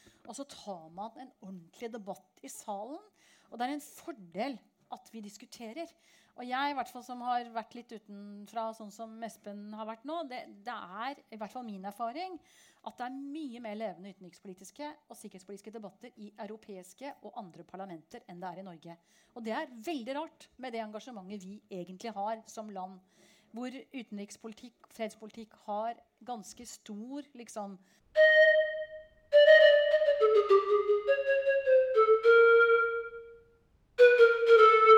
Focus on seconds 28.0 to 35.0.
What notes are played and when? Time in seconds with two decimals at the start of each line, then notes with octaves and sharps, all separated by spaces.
28.16 D#5
29.33 D5
29.46 D#5
29.60 D5
29.91 D#5
30.05 D5
30.20 A4
30.34 G#4
30.49 G4
30.69 G#4
30.88 G#4
31.08 C#5
31.27 C#5
31.46 C#5
31.66 C5
31.95 A4
32.24 A#4
33.99 B4
34.18 A#4
34.47 A#4
34.58 A4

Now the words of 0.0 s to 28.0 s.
Og så tar man en ordentlig debatt i salen. Og det er en fordel at vi diskuterer. Og jeg i hvert fall som har vært litt utenfra, sånn som Espen har vært nå, det, det, er i hvert fall min erfaring at det er mye mer levende utenrikspolitiske og sikkerhetspolitiske debatter i europeiske og andre parlamenter enn det er i Norge. Og det er veldig rart med det engasjementet vi egentlig har som land. Hvor utenrikspolitikk, fredspolitikk har ganske stor liksom,